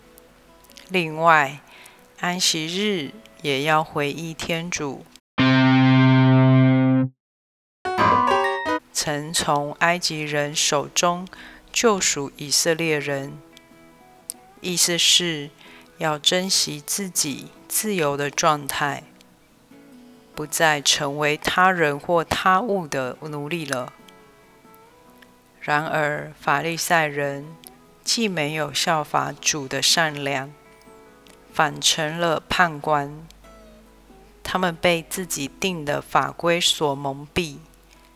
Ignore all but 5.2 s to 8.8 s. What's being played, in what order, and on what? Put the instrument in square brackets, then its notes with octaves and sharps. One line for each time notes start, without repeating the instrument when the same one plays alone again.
[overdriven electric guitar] C3 C4
[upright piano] F#4
[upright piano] A1 F2 G#2 [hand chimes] B5 C6 D6
[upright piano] B3
[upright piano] G4 C#5 [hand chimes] A#5
[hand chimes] A#6
[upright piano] D#4 B4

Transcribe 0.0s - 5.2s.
另外，安息日也要回忆天主